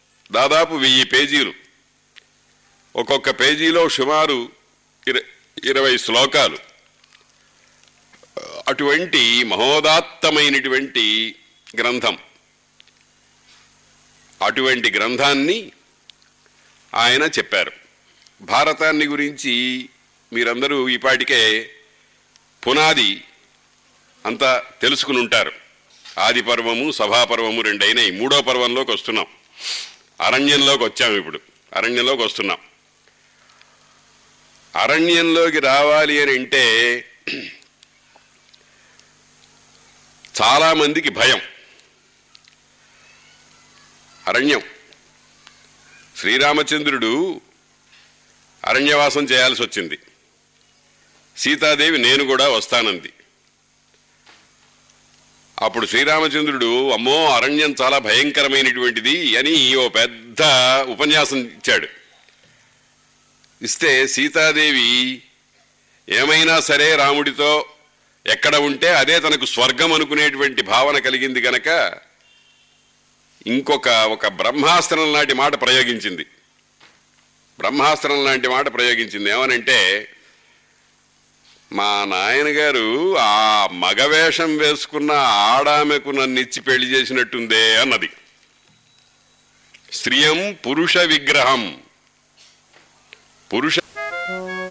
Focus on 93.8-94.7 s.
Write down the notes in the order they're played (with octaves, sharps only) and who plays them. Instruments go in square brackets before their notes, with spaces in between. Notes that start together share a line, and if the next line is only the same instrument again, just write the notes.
[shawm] G#4 [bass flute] E5
[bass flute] C5 [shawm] F5
[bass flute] F#3
[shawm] C#5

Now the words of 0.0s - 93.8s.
దాదాపు వెయ్యి పేజీలు. ఒక్కొక్క పేజీలో సుమారు ఇర ఇరవై శ్లోకాలు. అటువంటి మహోదాత్తమైనటువంటి గ్రంథం. అటువంటి గ్రంథాన్ని ఆయన చెప్పారు. భారతాన్ని గురించి మీరందరూ ఈపాటికే పునాది అంతా తెలుసుకుని ఉంటారు. ఆది పర్వము సభాపర్వము రెండైనాయి మూడో పర్వంలోకి వస్తున్నాం. అరణ్యంలోకి వచ్చాము ఇప్పుడు. అరణ్యంలోకి వస్తున్నాం. అరణ్యంలోకి రావాలి అని అంటే చాలామందికి భయం. అరణ్యం. శ్రీరామచంద్రుడు అరణ్యవాసం చేయాల్సి వచ్చింది సీతాదేవి నేను కూడా వస్తానంది. అప్పుడు శ్రీరామచంద్రుడు అమ్మో అరణ్యం చాలా భయంకరమైనటువంటిది అని ఓ పెద్ద ఉపన్యాసం ఇచ్చాడు. ఇస్తే సీతాదేవి ఏమైనా సరే రాముడితో ఎక్కడ ఉంటే అదే తనకు స్వర్గం అనుకునేటువంటి భావన కలిగింది గనక ఇంకొక ఒక బ్రహ్మాస్త్రం లాంటి మాట ప్రయోగించింది. బ్రహ్మాస్త్రం లాంటి మాట ప్రయోగించింది. ఏమనంటే మా నాయనగారు ఆ మగవేషం వేసుకున్న ఆడామెకు నన్ను ఇచ్చి పెళ్ళి చేసినట్టుందే అన్నది. స్త్రియం పురుష విగ్రహం. పురుష